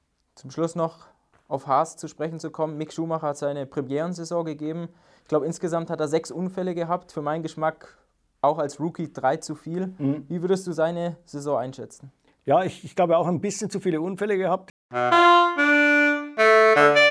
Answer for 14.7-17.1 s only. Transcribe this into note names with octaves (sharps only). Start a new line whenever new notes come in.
B2
F4
D4
A3
D3
D5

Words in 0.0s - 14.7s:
Zum Schluss noch auf Haas zu sprechen zu kommen. Mick Schumacher hat seine Premierensaison gegeben. Ich glaube, insgesamt hat er sechs Unfälle gehabt. Für meinen Geschmack auch als Rookie drei zu viel. Mhm. Wie würdest du seine Saison einschätzen? Ja, ich, ich glaube auch ein bisschen zu viele Unfälle gehabt.